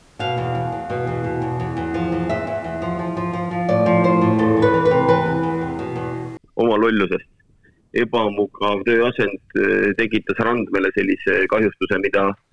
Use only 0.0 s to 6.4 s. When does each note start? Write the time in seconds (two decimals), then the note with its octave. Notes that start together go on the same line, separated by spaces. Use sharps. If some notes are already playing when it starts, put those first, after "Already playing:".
0.19 B2 F5
0.37 E2
0.55 E2
0.72 E2
0.90 B2
1.07 E2
1.24 B2
1.42 E2
1.60 E2
1.77 E2
1.94 F3
2.12 E2
2.29 E2 E5
2.47 E2
2.64 E2
2.82 F3
2.99 F3
3.17 F3
3.33 F3
3.51 F3
3.69 A2 D5
3.86 F3
4.04 A2 C5
4.21 A2
4.38 E2 A4
4.57 E3
4.62 B4
4.74 E3
4.85 B4
4.91 C3
5.08 E3 B4
5.26 E2
5.43 E2
5.61 C3
5.79 B2
5.96 E2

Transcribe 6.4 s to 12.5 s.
oma lollusest. ebamugav tööasend äh, tekitas Randmele sellise kahjustuse, mida